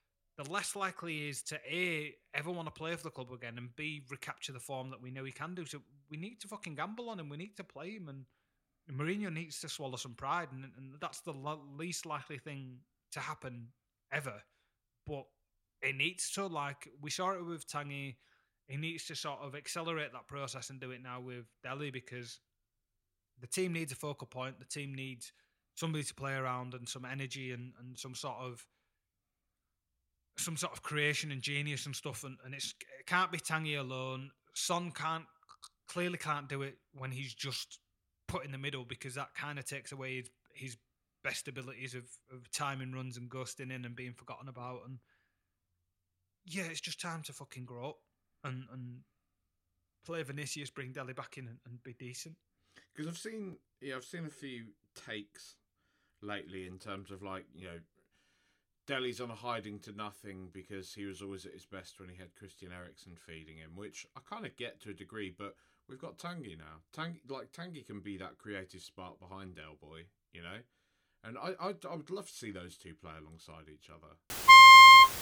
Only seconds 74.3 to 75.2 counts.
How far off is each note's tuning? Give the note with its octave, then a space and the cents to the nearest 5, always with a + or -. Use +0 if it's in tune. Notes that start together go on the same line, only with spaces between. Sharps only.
C6 +25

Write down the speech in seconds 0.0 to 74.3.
the less likely he is to A, ever want to play for the club again, and B, recapture the form that we know he can do. So we need to fucking gamble on him. We need to play him. And Mourinho needs to swallow some pride. And, and that's the least likely thing to happen ever. But it needs to, like, we saw it with Tanguy. He needs to sort of accelerate that process and do it now with Dele because the team needs a focal point. The team needs somebody to play around and some energy and, and some sort of some sort of creation and genius and stuff. And, and it can't be Tanguy alone. Son can't clearly can't do it when he's just put in the middle because that kind of takes away his, his best abilities of, of timing runs and ghosting in and being forgotten about. And yeah, it's just time to fucking grow up and and play Vinicius, bring Dele back in and, and be decent. Because I've seen, yeah, I've seen a few takes lately in terms of like, you know, Dele's on a hiding to nothing because he was always at his best when he had Christian Eriksen feeding him, which I kind of get to a degree, but we've got Tanguy now. Tanguy, like Tanguy can be that creative spark behind Del Boy, you know? And I, I, I would love to see those two play alongside each other,